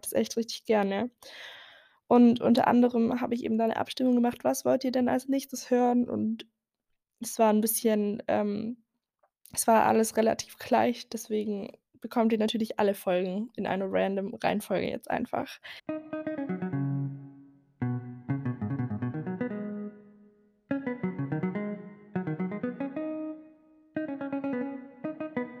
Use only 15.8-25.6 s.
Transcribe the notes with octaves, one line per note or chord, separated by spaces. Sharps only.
D#4
D#4
D#4
C#4
F#3
F#3
C#3
B2
C#3
B2
G#2
C#3
B2
G#2
B2
D#3
F#3
B3
G#3
C#4
B3
F#3
C#3
D#3
F#3
G#3
F#3
D#3
F#3
G#3
B3
C#4
D#4
D#4
C#4
C#4
C#4
C#4
B3
C#4
D#4
D#4
B3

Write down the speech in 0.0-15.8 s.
das echt richtig gerne. Und unter anderem habe ich eben da eine Abstimmung gemacht, was wollt ihr denn als nächstes hören? Und es war ein bisschen, ähm, es war alles relativ gleich, deswegen bekommt ihr natürlich alle Folgen in einer random Reihenfolge jetzt einfach.